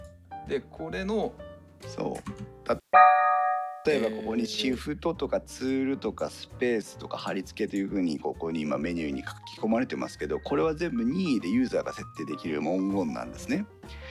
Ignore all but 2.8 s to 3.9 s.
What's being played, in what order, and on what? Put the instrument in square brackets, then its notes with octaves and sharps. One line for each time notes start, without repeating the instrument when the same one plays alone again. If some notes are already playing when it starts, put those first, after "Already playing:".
[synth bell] D5 F#5 D6 D#6 G#6 A#6